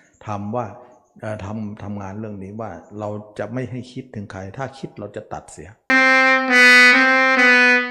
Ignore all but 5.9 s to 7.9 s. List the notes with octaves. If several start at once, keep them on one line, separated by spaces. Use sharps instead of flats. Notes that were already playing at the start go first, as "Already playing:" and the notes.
Already playing: C4
B3
C4
B3